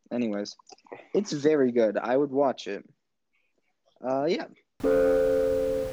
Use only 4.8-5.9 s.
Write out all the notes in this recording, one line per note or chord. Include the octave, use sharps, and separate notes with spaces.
C#4 A4 C5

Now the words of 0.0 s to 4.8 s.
Anyways, it's very good. I would watch it. Uh yeah,